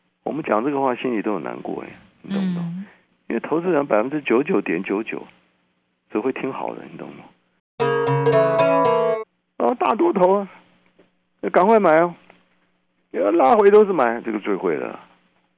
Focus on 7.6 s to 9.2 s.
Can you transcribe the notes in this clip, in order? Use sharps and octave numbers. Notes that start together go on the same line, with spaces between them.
C#3 A#3
C#3
A#3
E3 A3
E3 C#4
A3 A#3